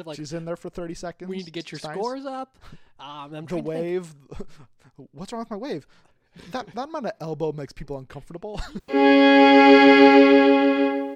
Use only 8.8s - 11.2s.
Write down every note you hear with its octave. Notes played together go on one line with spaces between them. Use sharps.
C#4 G#4